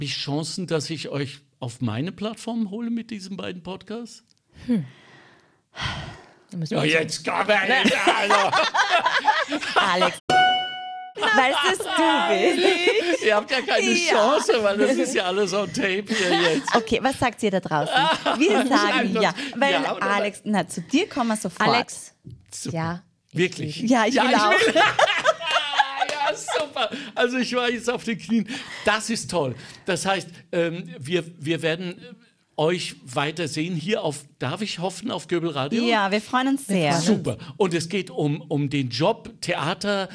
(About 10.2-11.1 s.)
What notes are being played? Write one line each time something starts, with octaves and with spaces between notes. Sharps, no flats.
F#5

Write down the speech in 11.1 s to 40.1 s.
weil es du bist. Ihr habt ja keine Ja. Chance, weil das ist ja alles on tape hier jetzt. Okay, was sagt ihr da draußen? Wir sagen ja, weil Ja oder Alex, na, zu dir kommen wir sofort. Alex, Super. ja. Wirklich? Ja, ich will auch. ja, super. Also ich war jetzt auf den Knien. Das ist toll. Das heißt, ähm, wir, wir werden äh, euch weiter sehen hier auf, darf ich hoffen, auf Göbel Radio? Ja, wir freuen uns sehr. Super. Und es geht um, um den Job, Theater,